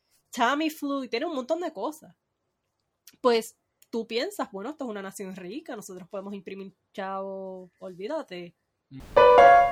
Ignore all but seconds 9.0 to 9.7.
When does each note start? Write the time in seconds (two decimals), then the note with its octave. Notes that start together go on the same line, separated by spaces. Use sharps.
9.16 B4 D5
9.38 C#5 F5